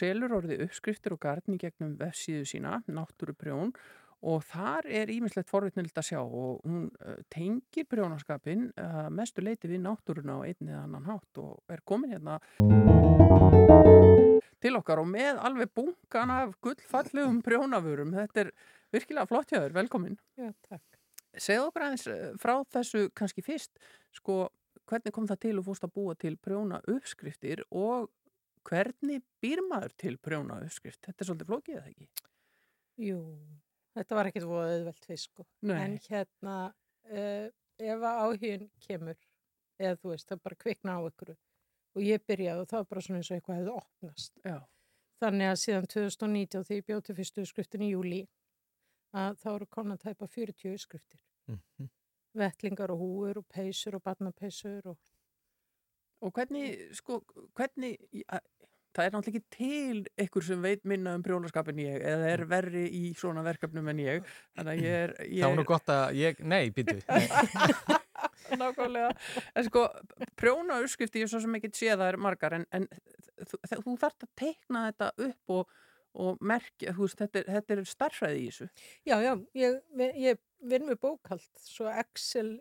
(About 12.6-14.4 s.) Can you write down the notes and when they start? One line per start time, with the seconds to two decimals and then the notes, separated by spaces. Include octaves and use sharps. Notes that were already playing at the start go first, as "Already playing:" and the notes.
Already playing: G#2
12.70 A2
12.87 E2 D#3
13.03 D#3
13.19 F#2 E4
13.30 F#2
13.36 D#3
13.41 F#2
13.52 F#2 A4
13.68 E2 D#4
13.85 F#2 A4
14.02 A4
14.18 C4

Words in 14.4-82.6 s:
til okkar og með alveg bunkan af gullfallegum prjónavörum þetta er virkilega flott hjá þér, velkomin Já, takk. Segð okkur aðeins frá þessu kannski fyrst sko, hvernig kom það til og fórst að búa til prjóna uppskriftir og hvernig býr maður til prjóna uppskrift? Þetta er svolítið flókið eða ekki? Jú, þetta var ekkert voða auðvelt fyrst sko. Nei. En hérna, uh, ef að áhugin kemur, eða þú veist, það bara kvikna á ykkur og ég byrjaði og það var bara svona eins og eitthvað hefði opnast. Já. Þannig að síðan 2019 þegar ég bjóti fyrstu skriftin í júli að þá eru konar tæpa 40 skriftir. Mhm. Vettlingar og húur og peysur og barnapeysur og Og hvernig, sko, hvernig, ja, það er náttúrulega ekki til ykkur sem veit minna um prjónaskapin ég eða er verri í svona verkefnum en ég, þannig að ég er... Ég Það var nú gott að ég, nei, býtu. Nákvæmlega. En sko, prjóna uppskrifti, ég svo sem ekki sé það er margar, en, en þú, þú þarft að teikna þetta upp og, og merkja, þú veist, þetta er, þetta er starfræði í þessu. Já, já, ég, ég vinn með bókald, svo Excel